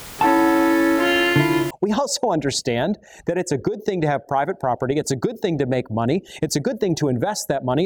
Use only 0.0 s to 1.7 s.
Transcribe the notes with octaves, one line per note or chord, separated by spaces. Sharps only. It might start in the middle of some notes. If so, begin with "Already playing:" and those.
C#4 E4 A4 F#5 A5
F4
D3 E4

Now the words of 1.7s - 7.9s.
We also understand that it's a good thing to have private property. It's a good thing to make money. It's a good thing to invest that money.